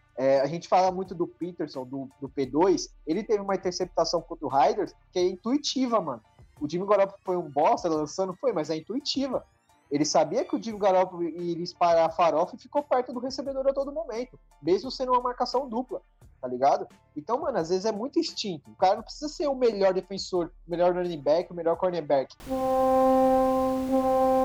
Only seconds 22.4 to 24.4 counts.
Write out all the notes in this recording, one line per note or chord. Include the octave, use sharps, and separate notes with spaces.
C4
C4